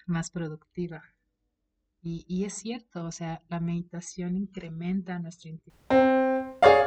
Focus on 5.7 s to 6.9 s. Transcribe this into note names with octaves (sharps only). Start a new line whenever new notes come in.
C4
G#4 C#5 D5 F5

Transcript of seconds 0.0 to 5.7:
más productiva. Y, es cierto, o sea, la meditación incrementa nuestra,